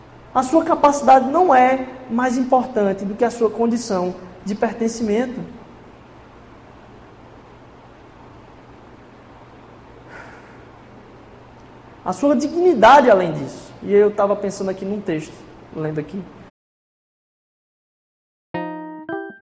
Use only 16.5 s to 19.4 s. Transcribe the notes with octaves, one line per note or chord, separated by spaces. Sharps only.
F3 D#4 A#5
E4 G4 G6